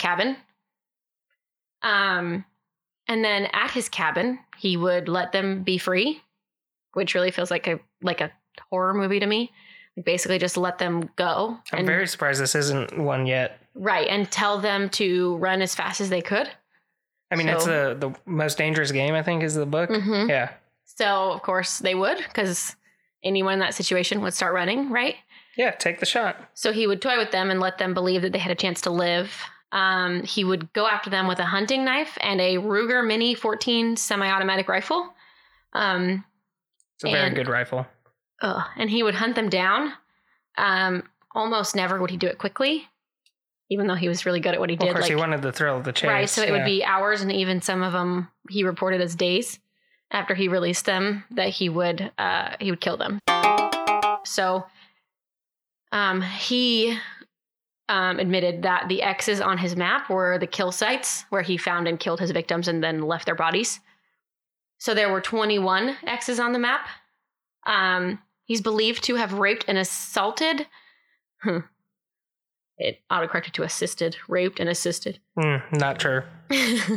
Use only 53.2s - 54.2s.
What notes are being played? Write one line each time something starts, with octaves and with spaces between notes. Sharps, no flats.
F3 G4
G#3
E4
E4
G#3
G#3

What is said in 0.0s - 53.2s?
cabin. Um, and then at his cabin, he would let them be free, which really feels like a like a horror movie to me. Like basically, just let them go. I'm and, very surprised this isn't one yet. right, and tell them to run as fast as they could. I mean, it's the the most dangerous game. I think is the book. Mhm. Yeah, So of course they would, because anyone in that situation would start running, right? yeah. Take the shot. So he would toy with them and let them believe that they had a chance to live. Um, he would go after them with a hunting knife and a Ruger Mini 14 semi-automatic rifle. Um, It's a very And- good rifle. ugh, and he would hunt them down. Um, almost never would he do it quickly, even though he was really good at what he Well, did. of course, he wanted the thrill of the chase. Right. So it yeah. would be hours, and even some of them he reported as days after he released them that he would uh, he would kill them.